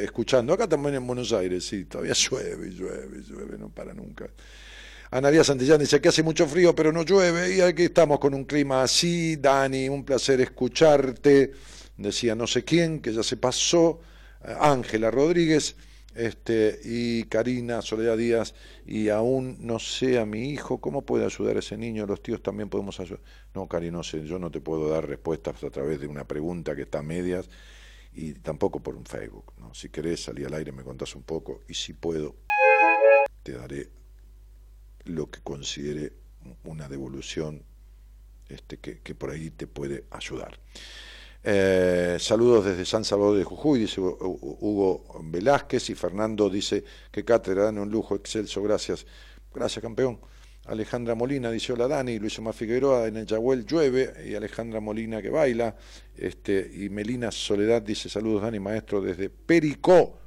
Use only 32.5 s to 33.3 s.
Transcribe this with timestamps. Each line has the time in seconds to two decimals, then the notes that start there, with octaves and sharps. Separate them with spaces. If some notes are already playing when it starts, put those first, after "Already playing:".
Already playing: G#5
32.60 A4 C5
32.80 E4
32.99 A4 C#5
33.06 G#5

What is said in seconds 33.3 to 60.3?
te daré lo que considere una devolución este, que, que por ahí te puede ayudar. Eh, saludos desde San Salvador de Jujuy, dice Hu- Hu- Hugo Velázquez y Fernando dice que cátedra, dan un lujo excelso, gracias. Gracias, campeón. Alejandra Molina dice hola Dani, Luis Omar Figueroa en el Yahuel llueve y Alejandra Molina que baila. Este, y Melina Soledad dice saludos Dani, maestro desde Pericó,